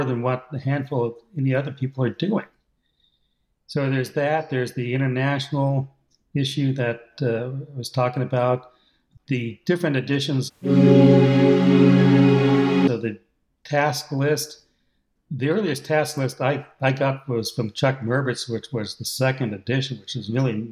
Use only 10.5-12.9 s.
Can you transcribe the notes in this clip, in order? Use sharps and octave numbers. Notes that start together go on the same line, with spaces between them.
C3 F#3 C#4 G#4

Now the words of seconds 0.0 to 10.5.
than what a handful of any other people are doing. So there's that. There's the international issue that uh, I was talking about, the different editions